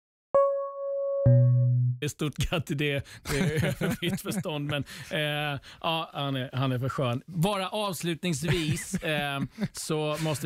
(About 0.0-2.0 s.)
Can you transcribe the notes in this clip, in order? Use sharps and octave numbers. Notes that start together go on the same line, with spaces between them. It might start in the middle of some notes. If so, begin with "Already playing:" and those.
C#5
B2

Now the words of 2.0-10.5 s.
i Stuttgart, det, det är över mitt förstånd. Men ja, han, är, han är för skön. Bara avslutningsvis så måste